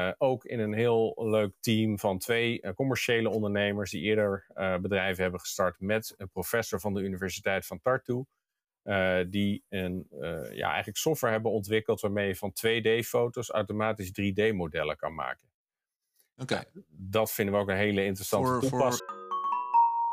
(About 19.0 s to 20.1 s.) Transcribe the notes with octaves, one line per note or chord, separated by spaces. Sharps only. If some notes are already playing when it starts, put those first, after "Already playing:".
Already playing: F#4 A#4 C#5
D#6
C#6
C#6
B5
A#5